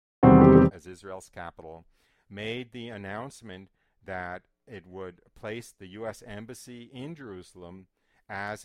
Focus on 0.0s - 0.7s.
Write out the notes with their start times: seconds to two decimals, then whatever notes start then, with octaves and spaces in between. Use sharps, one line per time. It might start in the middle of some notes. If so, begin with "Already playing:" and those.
0.23 E2 C3 D#3 G3 C4 F#4
0.41 G4
0.56 G4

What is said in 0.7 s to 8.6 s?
as Israel's capital, made the announcement that it would place the U.S. Embassy in Jerusalem as